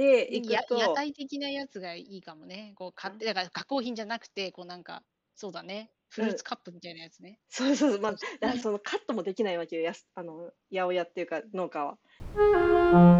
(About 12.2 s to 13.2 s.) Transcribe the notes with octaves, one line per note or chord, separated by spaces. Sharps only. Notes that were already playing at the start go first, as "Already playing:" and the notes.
G#4
F4
F4
F3